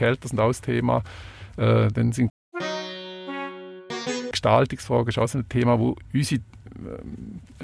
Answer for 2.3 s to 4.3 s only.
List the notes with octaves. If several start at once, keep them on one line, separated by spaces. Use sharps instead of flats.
F4
F#3 D#4
C#4
A#3 F#4
B3 G#4